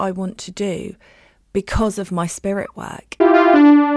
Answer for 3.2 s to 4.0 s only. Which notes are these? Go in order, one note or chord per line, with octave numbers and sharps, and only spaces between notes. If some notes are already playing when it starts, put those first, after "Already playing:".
Already playing: E4 F4 G4
F4
D4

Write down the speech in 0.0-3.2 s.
I want to do because of my spirit work.